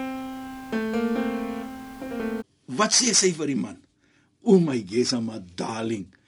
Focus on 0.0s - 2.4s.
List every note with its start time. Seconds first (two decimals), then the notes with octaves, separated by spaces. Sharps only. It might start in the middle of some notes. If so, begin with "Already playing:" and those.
Already playing: C4
0.72 A3
0.93 A#3
1.15 C4
2.01 C4
2.11 A#3
2.20 A3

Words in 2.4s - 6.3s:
Wat sê sy vir die man? O my Jesus, my darling.